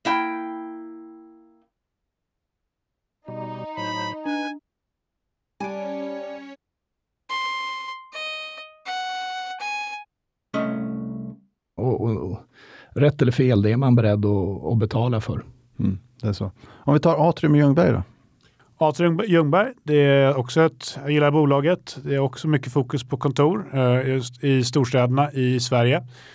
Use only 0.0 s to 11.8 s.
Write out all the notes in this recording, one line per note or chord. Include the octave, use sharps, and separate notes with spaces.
A#3 E4 G5
B2 G3 D#4
A2 F#3 C5 B5
D4 B4 G#5
G3 C#4 D4 C#5 G#5 D7
C6
D#5
F#5
G#5
C2 A3 C#4 C#5 D#5